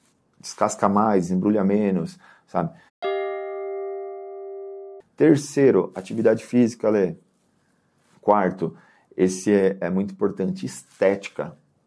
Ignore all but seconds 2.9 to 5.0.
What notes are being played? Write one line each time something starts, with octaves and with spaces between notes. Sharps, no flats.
G4 D#5 F5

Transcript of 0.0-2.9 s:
Descasca mais, embrulha menos, sabe?